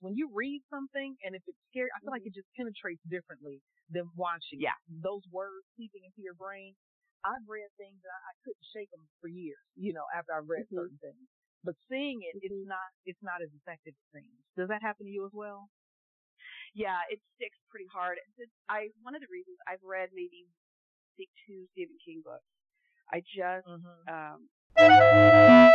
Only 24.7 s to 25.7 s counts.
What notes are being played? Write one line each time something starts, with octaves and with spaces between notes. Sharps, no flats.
G#2 E5
F#5
G#2 E5
G#2
G#2
B3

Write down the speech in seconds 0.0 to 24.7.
When you read something and if it's scary, I feel mm-hmm. like it just penetrates differently than watching. Yeah. Those words seeping into your brain. I've read things that I, couldn't shake them for years, you know, after I've read mm-hmm. certain things. But seeing it, mm-hmm. it's not, it's not as effective as seeing. Does that happen to you as well? Yeah, it sticks pretty hard. I, one of the reasons I've read maybe, I two Stephen King books. I just, mm-hmm. um,